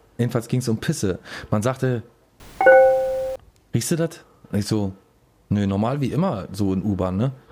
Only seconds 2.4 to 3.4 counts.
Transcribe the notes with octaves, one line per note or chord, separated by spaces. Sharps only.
G5
C5
G5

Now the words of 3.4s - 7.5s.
riechst du das? Und Ich so, nö, normal wie immer, so in U-Bahn, ne?